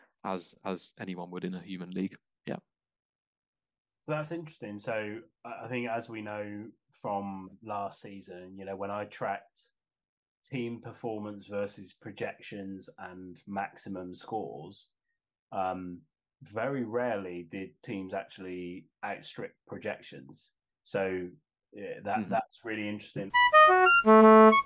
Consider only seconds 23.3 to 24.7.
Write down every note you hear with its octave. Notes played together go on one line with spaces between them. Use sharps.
B5
D#5
F#4
F6
A3
A3
C#6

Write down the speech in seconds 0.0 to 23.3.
as as anyone would in a human league. Yeah. So that's interesting. So I think, as we know from last season, you know, when I tracked team performance versus projections and maximum scores, um, very rarely did teams actually outstrip projections. So yeah, that mm-hmm. that's really interesting.